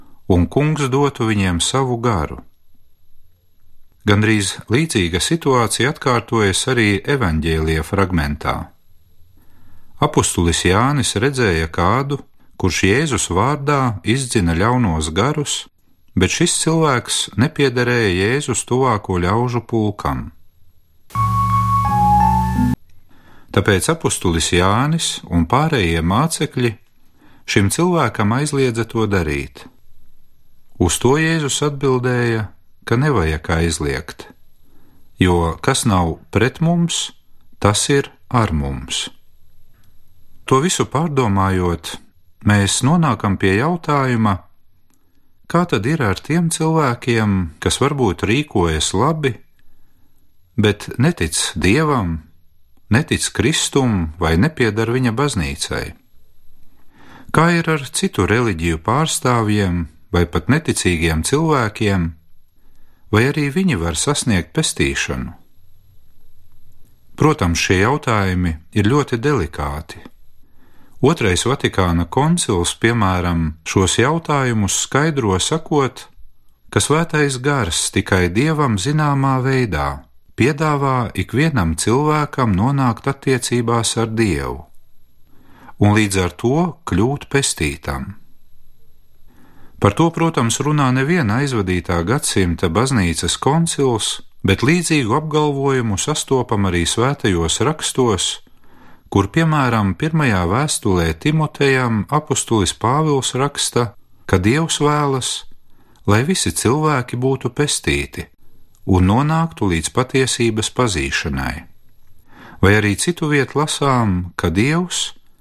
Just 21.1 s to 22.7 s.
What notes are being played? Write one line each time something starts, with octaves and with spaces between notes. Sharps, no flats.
B1 A2 F#3 C#6
C#6
C#2 B2 F#3 G#5
A5
B2 G#3 B3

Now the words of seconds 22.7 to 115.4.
Tāpēc apustulis Jānis un pārējie mācekļi šim cilvēkam aizliedza to darīt. Uz to Jēzus atbildēja, ka nevajag aizliegt, jo kas nav pret mums, tas ir ar mums. To visu pārdomājot, mēs nonākam pie jautājuma, kā tad ir ar tiem cilvēkiem, kas varbūt rīkojas labi, bet netic dievam, netic Kristum vai nepiedar viņa baznīcai? Kā ir ar citu reliģiju pārstāvjiem vai pat neticīgiem cilvēkiem, vai arī viņi var sasniegt pestīšanu? Protams, šie jautājumi ir ļoti delikāti. Otrais Vatikāna koncils, piemēram, šos jautājumus skaidro sakot, ka svētais gars tikai dievam zināmā veidā piedāvā ikvienam cilvēkam nonākt attiecībās ar Dievu, un līdz ar to kļūt pestītam. Par to, protams, runā neviena aizvadītā gadsimta baznīcas koncils, bet līdzīgu apgalvojumu sastopam arī svētajos rakstos, kur, piemēram, pirmajā vēstulē Timotejam apustulis Pāvils raksta, ka Dievs vēlas, lai visi cilvēki būtu pestīti un nonāktu līdz patiesības pazīšanai. Vai arī citu vietu lasām, ka Dievs